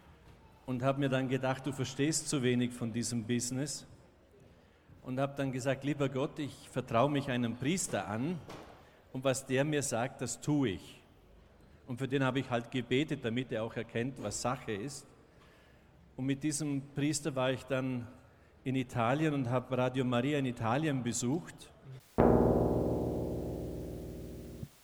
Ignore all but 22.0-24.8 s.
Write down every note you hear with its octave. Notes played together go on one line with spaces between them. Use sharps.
A#1 D#2 B2